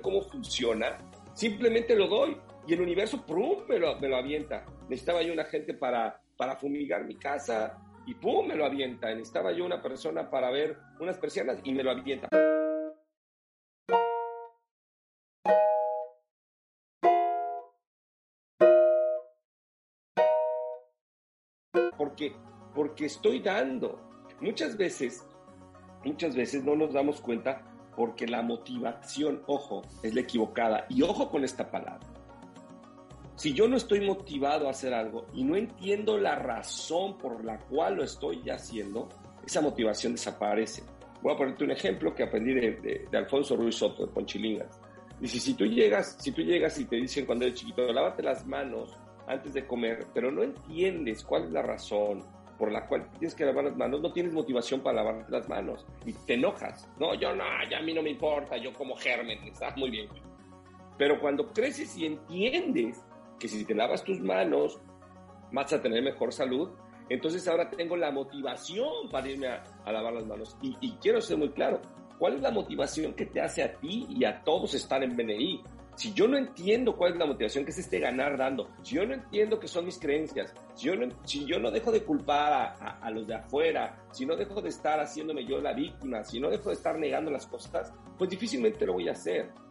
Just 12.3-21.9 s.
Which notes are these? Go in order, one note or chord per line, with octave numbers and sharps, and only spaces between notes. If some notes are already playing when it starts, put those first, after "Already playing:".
D#4 A#4 D#5
A#4 F5 A#5
B4 D#5 G#5
F4 G#4 B4 F5
F4 B4 D#5
B4 D#5 F#5 A#5
F4 B4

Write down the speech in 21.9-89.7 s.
porque Porque estoy dando. Muchas veces, muchas veces no nos damos cuenta porque la motivación, ojo, es la equivocada. Y ojo con esta palabra. Si yo no estoy motivado a hacer algo y no entiendo la razón por la cual lo estoy haciendo, esa motivación desaparece. Voy a ponerte un ejemplo que aprendí de, Alfonso Ruiz Soto, de Ponchilingas. Dice, si tú llegas, si tú llegas y te dicen cuando eres chiquito, lávate las manos antes de comer, pero no entiendes cuál es la razón, por la cual tienes que lavar las manos, no tienes motivación para lavarte las manos y te enojas. No, yo no, ya a mí no me importa, yo como germen, está muy bien. Pero cuando creces y entiendes que si te lavas tus manos vas a tener mejor salud, entonces ahora tengo la motivación para irme a, lavar las manos. Y, y, quiero ser muy claro, ¿cuál es la motivación que te hace a ti y a todos estar en BNI? Si yo no entiendo cuál es la motivación que es este ganar dando, si yo no entiendo qué son mis creencias, si yo no, si yo no dejo de culpar a, a, los de afuera, si no dejo de estar haciéndome yo la víctima, si no dejo de estar negando las cosas, pues difícilmente lo voy a hacer.